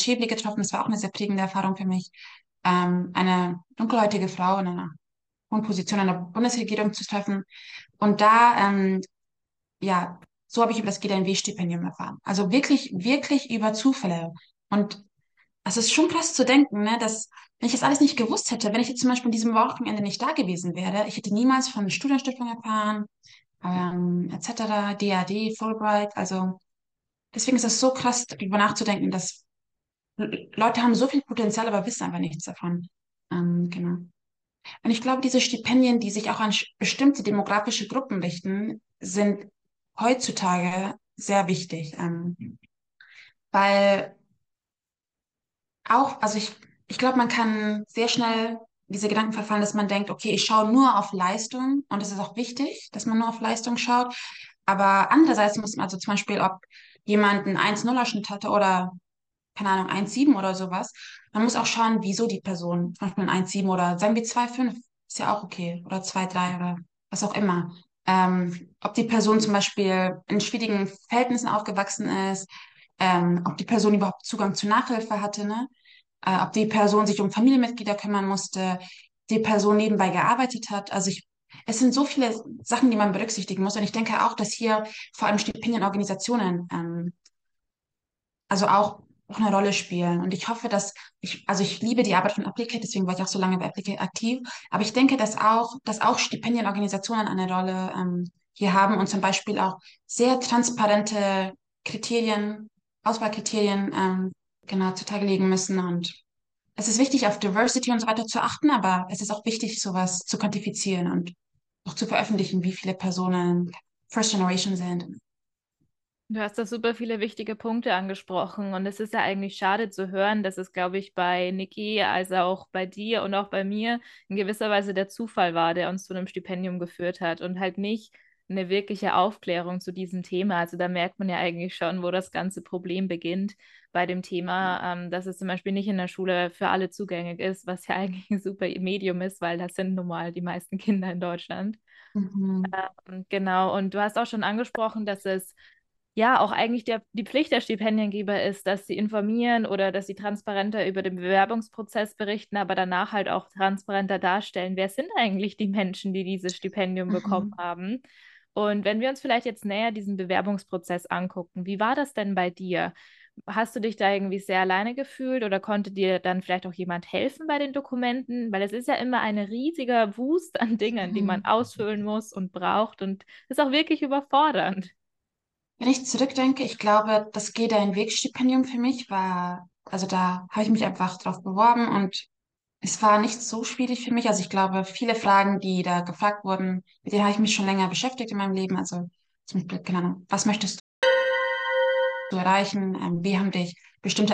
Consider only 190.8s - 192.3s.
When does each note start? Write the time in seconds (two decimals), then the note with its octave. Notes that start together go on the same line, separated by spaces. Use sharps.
191.03 C5 A#5 F#6 G6 A#6 B6